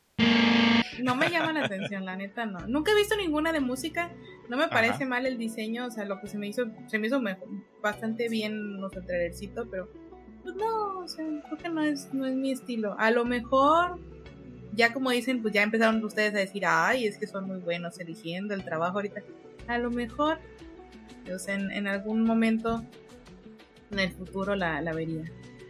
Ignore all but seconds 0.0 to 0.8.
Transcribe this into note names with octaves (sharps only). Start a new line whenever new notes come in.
G#3 A#3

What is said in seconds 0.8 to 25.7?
No me llama la atención, la neta no. Nunca he visto ninguna de música. No me parece Ajá. mal el diseño, o sea, lo que se me hizo, se me hizo mejor- bastante bien nuestro trailercito, pero Pues no, o sea, creo que no es, no es mi estilo. A lo mejor, ya como dicen, pues ya empezaron ustedes a decir, ay, es que son muy buenos eligiendo el trabajo ahorita. A lo mejor, o sea, en, en algún momento en el futuro la, la vería.